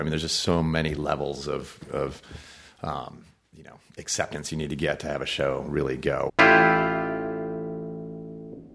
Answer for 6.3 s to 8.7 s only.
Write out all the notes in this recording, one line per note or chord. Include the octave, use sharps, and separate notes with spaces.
A1 E4 F4 G4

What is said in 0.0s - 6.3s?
I mean, there's just so many levels of of um, you know acceptance you need to get to have a show really go.